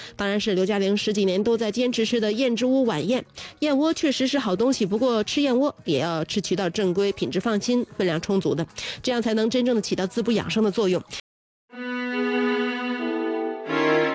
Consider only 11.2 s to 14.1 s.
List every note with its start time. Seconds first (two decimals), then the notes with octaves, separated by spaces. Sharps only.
11.74 B3
12.13 G#4
13.00 E4 G4 A4
13.67 D#3 C#4 E4 F4